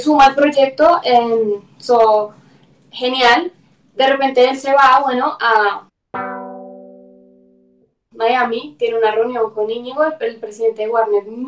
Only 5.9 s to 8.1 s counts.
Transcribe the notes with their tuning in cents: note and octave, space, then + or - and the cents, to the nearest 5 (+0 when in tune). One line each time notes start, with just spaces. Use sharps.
G3 -30 B3 +25 B4 -45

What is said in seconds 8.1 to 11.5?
Miami, tiene una reunión con Íñigo, el, presidente de Warner